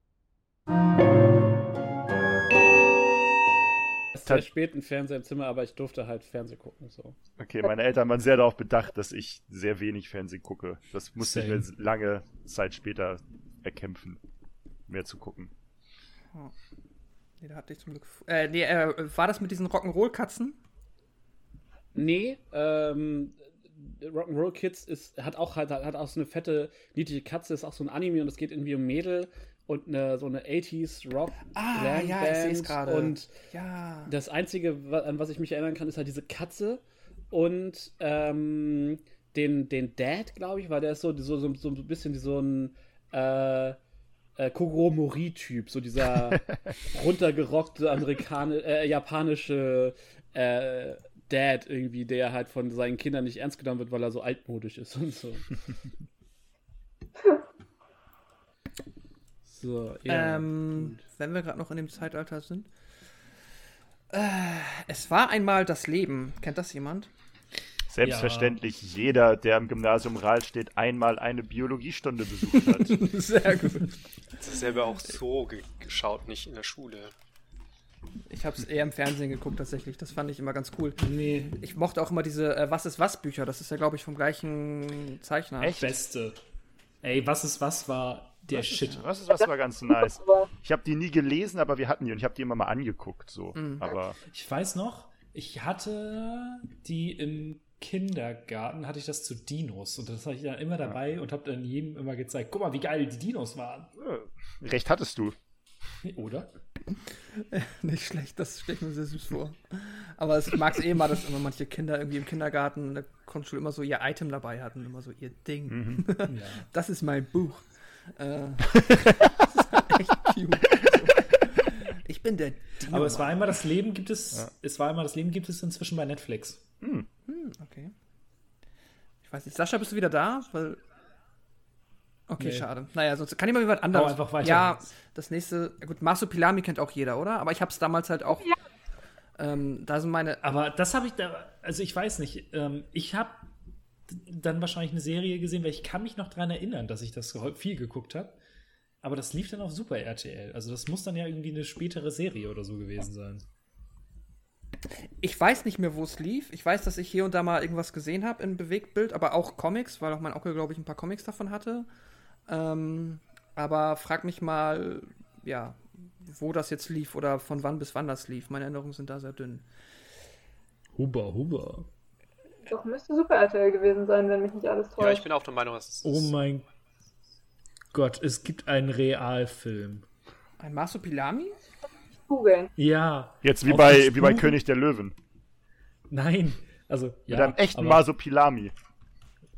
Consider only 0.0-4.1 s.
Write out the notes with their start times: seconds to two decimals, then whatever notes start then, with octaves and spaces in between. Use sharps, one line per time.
0.68 F3 D#4
0.99 A2 C3 F4 C#5
1.75 C#4 F5
2.09 E2 G2 G3 G#6
2.51 B3 C#4 G4 A#5 E7
3.47 A5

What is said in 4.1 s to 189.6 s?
erst sehr spät einen Fernseher im Zimmer, aber ich durfte halt Fernsehen gucken. So. okay, meine Eltern waren sehr darauf bedacht, dass ich sehr wenig Fernsehen gucke. Das musste ich Same. mir lange Zeit später erkämpfen, mehr zu gucken. Nee, da hatte ich zum Glück. Äh, nee, äh, war das mit diesen Rock'n'Roll-Katzen? Nee, ähm, Rock'n'Roll Kids ist, hat auch halt, hat auch so eine fette, niedliche Katze, ist auch so ein Anime und es geht irgendwie um Mädel und eine, so eine 80s Rock Ah, ja, ich sehe es Band gerade. Und Ja. das Einzige, an was ich mich erinnern kann, ist halt diese Katze und ähm, den, den Dad, glaube ich, weil der ist so, so, so, so ein bisschen wie so ein äh, äh, Kogoro-Mori-Typ, so dieser runtergerockte amerikanische, äh, japanische äh, Dad irgendwie, der halt von seinen Kindern nicht ernst genommen wird, weil er so altmodisch ist und so. so, ja. ähm, wenn wir gerade noch in dem Zeitalter sind. Äh, es war einmal das Leben. Kennt das jemand? Selbstverständlich jeder, der im Gymnasium Rahl steht, einmal eine Biologiestunde besucht hat. Sehr gut. Das ist selber auch so ge geschaut, nicht in der Schule. Ich habe es eher im Fernsehen geguckt tatsächlich. Das fand ich immer ganz cool. Nee, Ich mochte auch immer diese äh, Was ist was Bücher. Das ist ja, glaube ich, vom gleichen Zeichner. Echt? beste. Ey, was ist was war der Shit. Was ist was war ganz nice. Ich habe die nie gelesen, aber wir hatten die und ich habe die immer mal angeguckt so. Aber Ich weiß noch, ich hatte die im Kindergarten, hatte ich das zu Dinos und das hatte ich dann immer dabei und habe dann jedem immer gezeigt, guck mal, wie geil die Dinos waren. äh, recht hattest du. Oder? Nicht schlecht, das stelle ich mir sehr süß vor. Aber es- ich mag es eh mal, dass immer manche Kinder irgendwie im Kindergarten in der Grundschule immer so ihr Item dabei hatten, immer so ihr Ding. Ja. Das ist mein Buch. Äh, das ist halt echt cute. Ich bin der Dino. Aber es war einmal das Leben gibt es, es war einmal das Leben gibt es inzwischen bei Netflix. Okay. Ich weiß nicht. Sascha, bist du wieder da? Weil. Okay, Nee. schade. Naja, sonst kann ich mal wieder was anderes. Hau einfach weiter. Ja, das nächste. Gut, Masupilami kennt auch jeder, oder? Aber ich hab's damals halt auch. Ähm, da sind meine. Aber das habe ich da, also ich weiß nicht, ähm, ich habe dann wahrscheinlich eine Serie gesehen, weil ich kann mich noch dran erinnern, dass ich das viel geguckt habe. Aber das lief dann auf Super RTL. Also das muss dann ja irgendwie eine spätere Serie oder so gewesen sein. Ich weiß nicht mehr, wo es lief. Ich weiß, dass ich hier und da mal irgendwas gesehen habe in Bewegtbild, aber auch Comics, weil auch mein Onkel, glaube ich, ein paar Comics davon hatte. Ähm, aber frag mich mal, ja, wo das jetzt lief oder von wann bis wann das lief. Meine Erinnerungen sind da sehr dünn. Huber, Huber. Doch müsste Super RTL gewesen sein, wenn mich nicht alles täuscht. Ja, ich bin auch der Meinung, dass es Oh mein Gott, es gibt einen Realfilm. Ein Masupilami? googeln. Ja. Jetzt wie bei wie bei König der Löwen. Nein. Also, Mit ja. einem echten Masopilami.